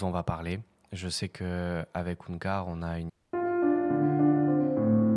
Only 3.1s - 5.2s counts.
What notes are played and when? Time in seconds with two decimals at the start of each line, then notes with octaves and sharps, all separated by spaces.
3.33 F4
3.62 D4
3.90 D3
4.19 D4
4.48 C4
4.77 A2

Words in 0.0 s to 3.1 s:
on va parler. Je sais que avec Unkar, on a une